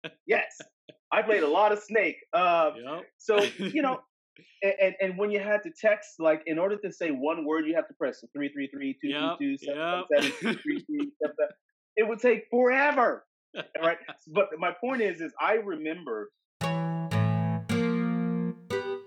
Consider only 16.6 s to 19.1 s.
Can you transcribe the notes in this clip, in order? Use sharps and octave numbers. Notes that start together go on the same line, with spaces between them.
E3 C#5
A2 E3
F3 A#3
B3 G4